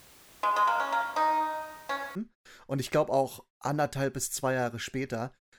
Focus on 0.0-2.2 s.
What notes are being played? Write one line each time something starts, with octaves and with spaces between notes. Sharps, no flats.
G#3
G#3
A#3
C#4
A#3
D#4
C#4